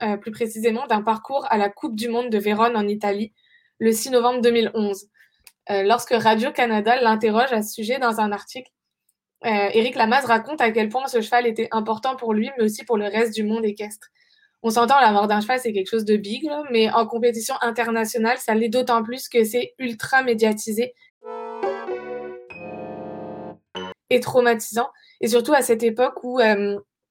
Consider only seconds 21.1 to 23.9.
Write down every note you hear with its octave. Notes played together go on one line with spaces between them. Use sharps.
A#3 A4 B4
G4 C#5
D2 F#4 B4
D2 G#2 F3 D#7
F#2 F#7